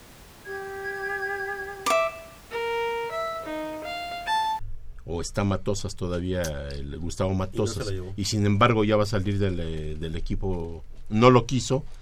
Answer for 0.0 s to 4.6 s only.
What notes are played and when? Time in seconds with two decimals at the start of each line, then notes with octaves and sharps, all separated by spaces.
0.45 G4 G#6
1.86 E5 D6
2.51 A#4
3.11 E5
3.45 D#4
3.84 F5
4.26 A5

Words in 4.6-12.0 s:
O está Matosas todavía, el Gustavo Matosas. Y, sin embargo ya va a salir del, eh, del equipo, no lo quiso